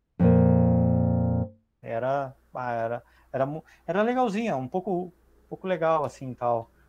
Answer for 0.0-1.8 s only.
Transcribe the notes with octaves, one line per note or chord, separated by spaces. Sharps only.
F2 A#2